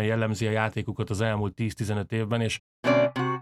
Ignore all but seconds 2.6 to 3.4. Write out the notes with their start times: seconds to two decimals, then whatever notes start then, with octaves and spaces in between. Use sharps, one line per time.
2.84 B2 D3 A3 C4 C#4 D5
3.16 C3 F#4